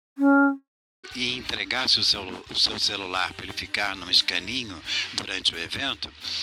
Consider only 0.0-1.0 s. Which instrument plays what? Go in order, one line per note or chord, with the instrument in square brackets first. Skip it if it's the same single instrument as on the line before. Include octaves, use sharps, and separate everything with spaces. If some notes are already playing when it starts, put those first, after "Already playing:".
[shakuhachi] C#4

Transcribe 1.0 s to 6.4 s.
e entregasse o seu, o seu celular para ele ficar num escaninho durante o evento,